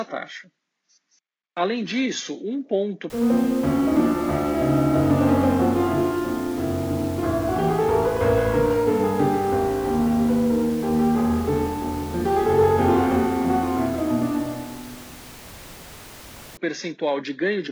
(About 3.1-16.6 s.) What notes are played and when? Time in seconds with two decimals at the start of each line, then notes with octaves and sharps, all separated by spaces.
3.13 A#3
3.22 B3
3.30 F3 C4
3.63 D2 C#4
3.87 D#4
3.96 F3 D4
4.29 D2
4.53 E4
4.61 C#3 D#4
4.77 D#4
4.93 F#1 D#4
5.10 D4
5.21 C4
5.27 F#2 C#4
5.43 C4
5.59 F3 F#4
5.75 F4
5.86 E4
5.92 D3
5.98 F4
6.24 F2
6.57 F#1 E4
6.90 D3
7.18 F4
7.23 A1 E4
7.48 F#4
7.56 E3 G4
7.69 G#4
7.78 A4
7.88 A1 A#4
8.05 B4
8.16 B4
8.21 A1 A#4
8.37 B4
8.53 D3 A#4
8.70 A#4
8.87 G2 A4
9.03 G#4
9.19 D3 G4
9.52 G#1
9.84 D#2 G4
10.06 G4
10.18 D#2
10.29 B4
10.50 D#3 A#4
10.82 D#2 G4
10.99 G4
11.15 E1 G#4
11.47 D3 A4
11.81 E1
12.14 F3
12.25 G4
12.36 G#4
12.46 F#1 A4
12.58 A4
12.63 G#4
12.78 F2 G4
12.88 F4
12.95 F#4
13.04 G4
13.11 F2 F#4
13.44 F2
13.50 F#4
13.63 F4
13.76 B2 E4
13.94 E4
13.98 D#4
14.10 B2
14.21 D4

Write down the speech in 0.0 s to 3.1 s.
taxa. Além disso, um ponto